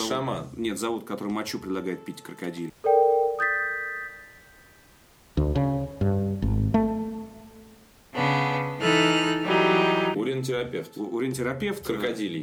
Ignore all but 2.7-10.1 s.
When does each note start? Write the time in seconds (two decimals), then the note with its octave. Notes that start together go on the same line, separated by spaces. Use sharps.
2.84 A4 A#4 D5 G5
3.39 D#6 G6 A6 B6
5.37 D2
5.55 C#3
6.01 G2
6.42 G#1
6.74 A3
8.14 C#3 B3 D4
8.79 E3 D#4 A4 F6 F#6
9.43 E3 F#3 G3 D#4